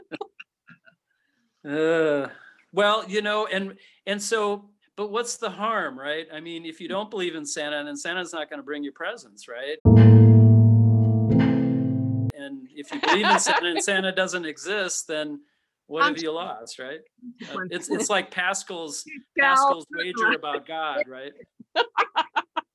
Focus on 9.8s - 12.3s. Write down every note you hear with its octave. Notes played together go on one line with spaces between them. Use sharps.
A2 G3 A#3 E4 A4
C3 E3 A3 C4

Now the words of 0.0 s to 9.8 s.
uh, well, you know, and and so but what's the harm, right? I mean, if you don't believe in Santa, then Santa's not going to bring you presents, right?